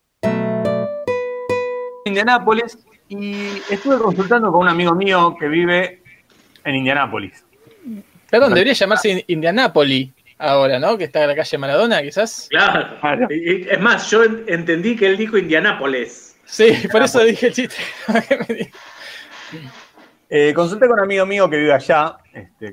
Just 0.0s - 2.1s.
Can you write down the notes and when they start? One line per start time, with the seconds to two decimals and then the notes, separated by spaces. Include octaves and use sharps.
0.23 B2 F#3 A3 E5
0.65 D5
1.07 B4
1.49 B4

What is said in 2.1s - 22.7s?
Indianápolis y estuve consultando con un amigo mío que vive en Indianápolis. Perdón, debería llamarse In- Indianápoli ahora, ¿no? Que está en la calle Maradona, quizás. Claro. Claro. Es más, yo en- entendí que él dijo Indianápolis. Sí, por eso dije el chiste. Eh, consulté con un amigo mío que vive allá, este,